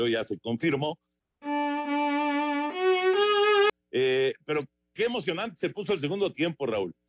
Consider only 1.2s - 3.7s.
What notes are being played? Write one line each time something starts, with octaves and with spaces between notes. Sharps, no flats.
D4
D4
F#4
G#4